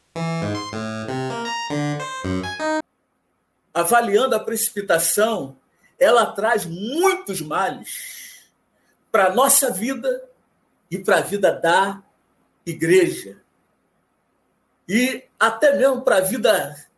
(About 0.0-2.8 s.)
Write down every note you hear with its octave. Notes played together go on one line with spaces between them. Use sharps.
E3
G#2
C6
A2
C3
A#3
A#5
D3
C5
F#2
G#5
D#4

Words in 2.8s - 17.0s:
avaliando a precipitação, ela traz muitos males para a nossa vida e para a vida da igreja. E até mesmo para a vida